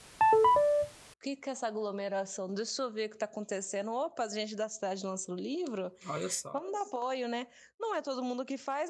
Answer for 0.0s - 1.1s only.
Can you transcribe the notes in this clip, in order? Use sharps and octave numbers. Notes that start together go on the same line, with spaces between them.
A5
A4
B5
D5